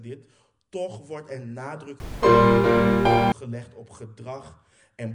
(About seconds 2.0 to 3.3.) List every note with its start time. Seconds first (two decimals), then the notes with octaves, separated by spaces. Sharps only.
2.22 A#2 G3 A#3 C6
2.64 A#2 G3 A#3
3.05 A#2 G3 A#3 G5